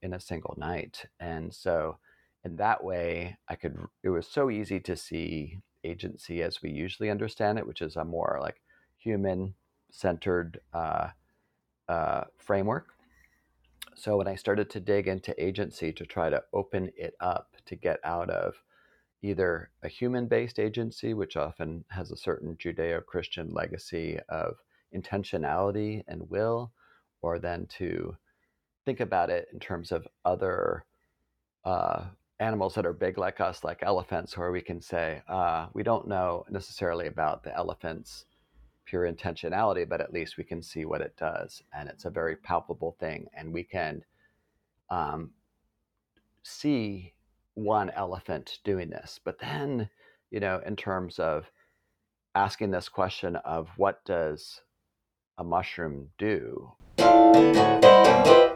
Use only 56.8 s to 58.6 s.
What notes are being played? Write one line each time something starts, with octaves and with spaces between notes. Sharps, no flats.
A2 G#3 D4 F4 F5
D3 B3
D2 A2 F#4 G#4 F#5
G3 E4 C5 D5 D#5 F#5
F#2 B2 G3 A#3 C4
F4 G4 B4 C5 D#5 E5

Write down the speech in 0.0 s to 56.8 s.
in a single night. And so in that way, I could. It was so easy to see agency as we usually understand it, which is a more like human-centered uh, uh, framework. So when I started to dig into agency to try to open it up to get out of either a human-based agency, which often has a certain Judeo-Christian legacy of intentionality and will, or then to think about it in terms of other uh, animals that are big like us, like elephants, where we can say, uh, we don't know necessarily about the elephant's pure intentionality, but at least we can see what it does. And it's a very palpable thing. And we can um, see one elephant doing this. But then, you know, in terms of asking this question of what does a mushroom do?